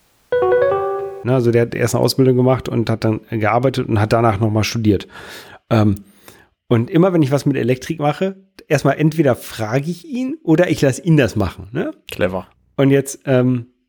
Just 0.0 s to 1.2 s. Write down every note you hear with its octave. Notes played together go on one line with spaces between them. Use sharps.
B4
F#4
B4
C#5
G4